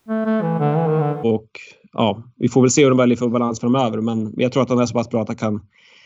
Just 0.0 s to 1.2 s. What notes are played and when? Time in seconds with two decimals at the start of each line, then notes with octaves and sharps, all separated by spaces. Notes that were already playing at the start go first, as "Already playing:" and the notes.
0.08 A3
0.25 A3
0.42 E3
0.59 D3
0.77 E3
0.88 D#3
1.00 D3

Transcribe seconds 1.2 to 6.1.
Och, ja, vi får väl se hur de väljer för balans framöver. Men jag tror att han är så pass bra att han kan